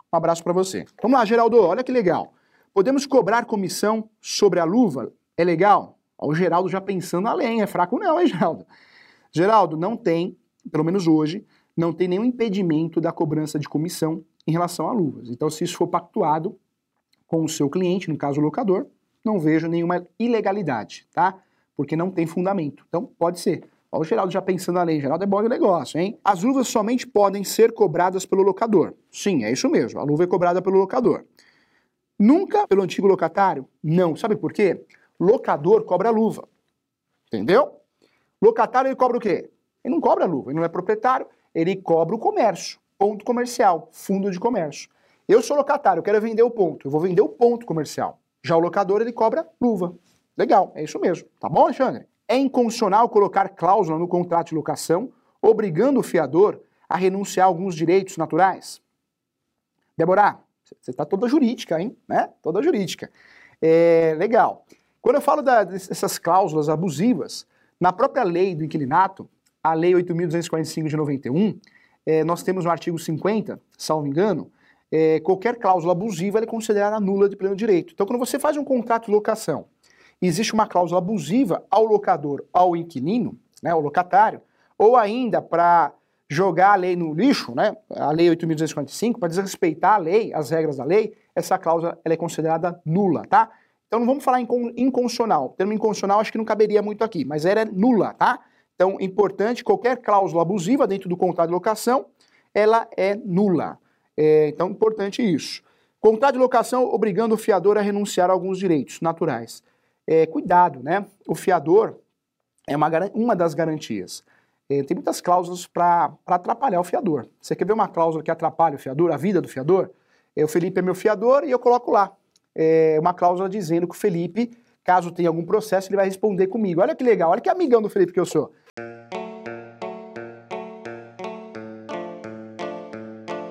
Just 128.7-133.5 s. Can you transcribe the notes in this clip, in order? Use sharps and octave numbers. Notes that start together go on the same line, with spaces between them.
A#2
F#3 A3
A#2
F#3 A3
A#2
F#3 A3
A#2
F#3 A3
A2
F3 A3 D4
A2
F3 A3 D4
A2
F3 A3 D4